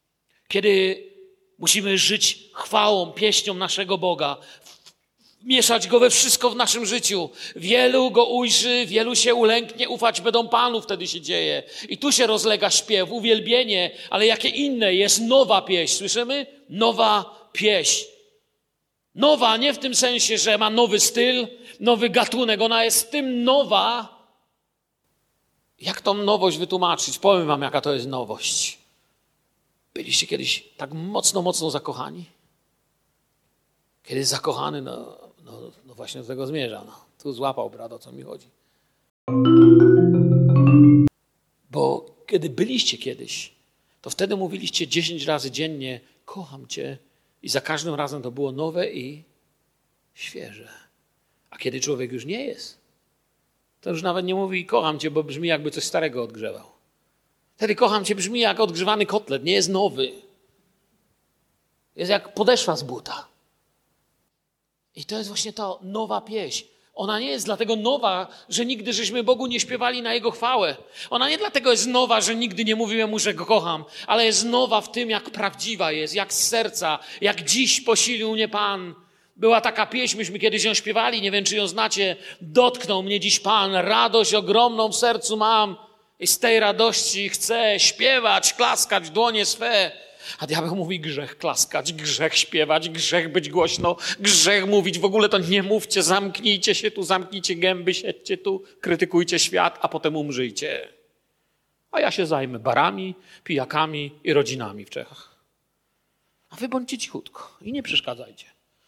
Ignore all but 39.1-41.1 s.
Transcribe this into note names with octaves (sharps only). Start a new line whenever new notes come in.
B2 C4
B2 E4
E4
B2 F4
B2 F#4
F3
C3
C3
C3
C#4
A#2 D4
A#2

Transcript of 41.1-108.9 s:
Bo kiedy byliście kiedyś, to wtedy mówiliście dziesięć razy dziennie, kocham cię. I za każdym razem to było nowe i świeże. A kiedy człowiek już nie jest, to już nawet nie mówi kocham cię, bo brzmi jakby coś starego odgrzewał. Wtedy kocham cię brzmi jak odgrzewany kotlet, nie jest nowy. Jest jak podeszwa z buta. I to jest właśnie ta nowa pieśń. Ona nie jest dlatego nowa, że nigdy żeśmy Bogu nie śpiewali na Jego chwałę. Ona nie dlatego jest nowa, że nigdy nie mówiłem Mu, że Go kocham, ale jest nowa w tym, jak prawdziwa jest, jak z serca, jak dziś posilił mnie Pan. Była taka pieśń, myśmy kiedyś ją śpiewali, nie wiem, czy ją znacie. Dotknął mnie dziś Pan, radość ogromną w sercu mam i z tej radości chcę śpiewać, klaskać dłonie swe. A diabeł mówi grzech klaskać, grzech śpiewać, grzech być głośno, grzech mówić. W ogóle to nie mówcie, zamknijcie się tu, zamknijcie gęby, siedźcie tu, krytykujcie świat, a potem umrzyjcie. A ja się zajmę barami, pijakami i rodzinami w Czechach. A wy bądźcie cichutko i nie przeszkadzajcie.